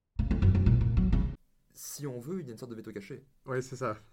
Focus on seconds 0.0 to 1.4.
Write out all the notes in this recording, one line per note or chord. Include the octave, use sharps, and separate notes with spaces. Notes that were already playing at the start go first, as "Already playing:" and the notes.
C#3
F2
F#2
F#2
A#2
A#2
F#3
C#3